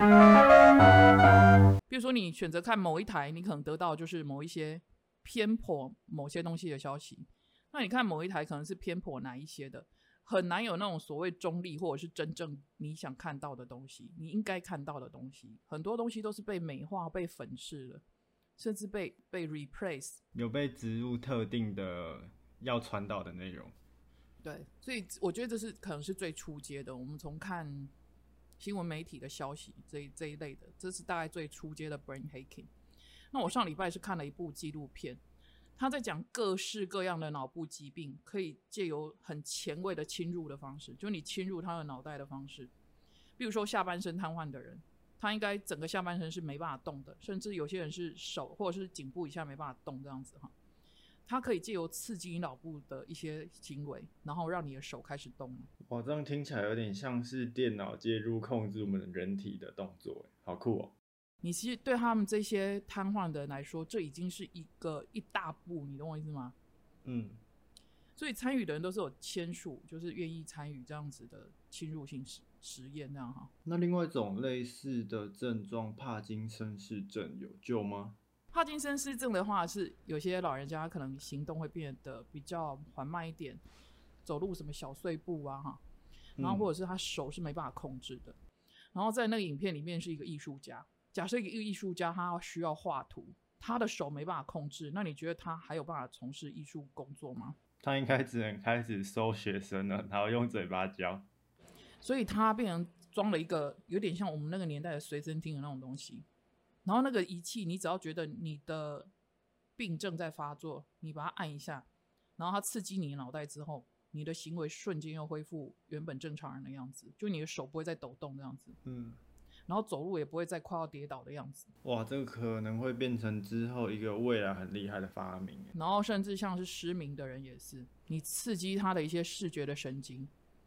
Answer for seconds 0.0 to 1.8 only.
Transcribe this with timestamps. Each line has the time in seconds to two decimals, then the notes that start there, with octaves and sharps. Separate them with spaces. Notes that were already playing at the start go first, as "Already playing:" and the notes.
Already playing: G#3
0.11 F5
0.19 D5 E5
0.34 C#4
0.49 D#5 F5
0.79 G2 E5 F#5
1.18 F#5
1.23 G2 F5 G5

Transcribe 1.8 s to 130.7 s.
比如说，你选择看某一台，你可能得到就是某一些偏颇某些东西的消息，那你看某一台可能是偏颇哪一些的，很难有那种所谓中立或者是真正你想看到的东西，你应该看到的东西，很多东西都是被美化、被粉饰了。甚至被被 replace，有被植入特定的 要传导的内容。对，所以我觉得这是可能是最初阶的。我们从看 新闻媒体的消息这这一类的，这是大概最初阶的 brain hacking。那我上礼拜是看了一部纪录片，他在讲各式各样的脑部疾病，可以借由很前卫的侵入的方式，就你侵入他的脑袋的方式。比如说下半身瘫痪的人，他应该整个下半身是没办法动的，甚至有些人是手或者是颈部以下没办法动这样子哈。它可以借由刺激你脑部的一些行为，然后让你的手开始动。哇，这样听起来有点像是电脑介入控制我们人体的动作，好酷哦！你其实对他们这些瘫痪的人来说，这已经是一个一大步，你懂我意思吗？嗯。所以参与的人都是有签署，就是愿意参与这样子的侵入性实实验，那样哈。那另外一种类似的症状，帕金森氏症有救吗？帕金森氏症的话，是有些老人家可能行动会变得比较缓慢一点，走路什么小碎步啊，哈，然后或者是他手是没办法控制的。然后在那个影片里面是一个艺术家，假设一个艺术家他需要画图，他的手没办法控制，那你觉得他还有办法从事艺术工作吗？他应该只能开始收学生了，然后用嘴巴教。所以它变成装了一个有点像我们那个年代的随身听的那种东西。然后那个仪器，你只要觉得你的病症在发作，你把它按一下，然后它刺激你的脑袋之后，你的行为瞬间又恢复原本正常人的样子，就你的手不会再抖动这样子，嗯，然后走路也不会再快要跌倒的样子。哇，这个可能会变成之后一个未来很厉害的发明。然后甚至像是失明的人也是，你刺激他的一些视觉的神经，